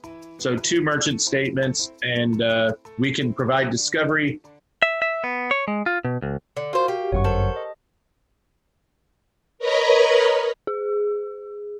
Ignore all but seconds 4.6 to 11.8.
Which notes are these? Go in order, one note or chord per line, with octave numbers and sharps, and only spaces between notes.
E5
E5
B3
C#5
G#3
F4
B2
C#2
D3
F4 F#4 A#4 C5 F5
G4
G1 F#2 C#5 F#5 C#6
A4 A#4 C5 C#6
D#5
A#4 B4 C#5 D#5 A#5 B5
G#4